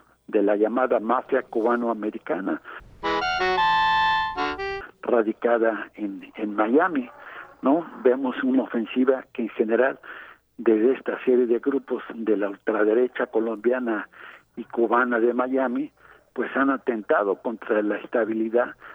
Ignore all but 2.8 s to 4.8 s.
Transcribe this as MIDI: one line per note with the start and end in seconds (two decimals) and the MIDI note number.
3.04 3.17 52
3.04 3.17 56
3.04 3.17 83
3.21 3.40 78
3.21 3.40 89
3.40 3.55 54
3.40 3.55 66
3.58 4.32 81
3.58 4.32 84
4.38 4.51 50
4.38 4.51 66
4.38 4.51 89
4.58 4.77 67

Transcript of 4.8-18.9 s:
radicada en, en Miami, ¿no? Vemos una ofensiva que en general de esta serie de grupos de la ultraderecha colombiana y cubana de Miami, pues han atentado contra la estabilidad